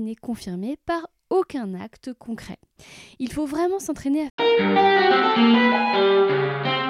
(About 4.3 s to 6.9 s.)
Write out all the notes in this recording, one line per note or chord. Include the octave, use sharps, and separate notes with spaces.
A#4
G2
G4
F#4
C4
A4
A#3
B4
G#5
G3
C#3
C4